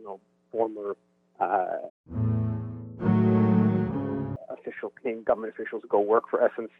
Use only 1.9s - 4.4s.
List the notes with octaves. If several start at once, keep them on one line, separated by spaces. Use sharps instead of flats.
E2 A2 A3
A2 D#3 F#3 G#3 A3
D2 G#2 C#3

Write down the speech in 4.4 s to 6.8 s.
official Canadian government officials go work for SNC,